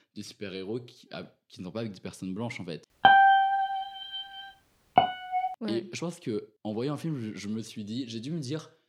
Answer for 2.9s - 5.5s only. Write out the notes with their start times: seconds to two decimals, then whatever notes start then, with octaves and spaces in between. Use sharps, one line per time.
3.05 G5
4.98 F#5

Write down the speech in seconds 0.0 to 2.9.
des super-héros qui, ah, qui ne sont pas avec des personnes blanches en fait.